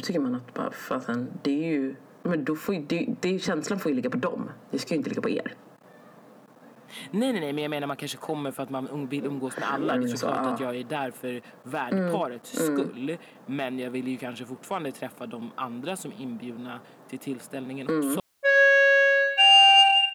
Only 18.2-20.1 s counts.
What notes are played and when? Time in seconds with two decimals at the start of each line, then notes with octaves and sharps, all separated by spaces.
18.45 C#5
19.38 G5 F7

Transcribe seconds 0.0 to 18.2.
tycker man att bara, fasen, det är ju, men då får ju, det, det, känslan får ju ligga på dem. Det ska ju inte ligga på er. Nej, nej, nej, men jag menar man kanske kommer för att man um- vill umgås med alla. Det är Mm, så, såklart att jag är där för värdparets skull. Men jag vill ju kanske fortfarande träffa de andra som är inbjudna till tillställningen också.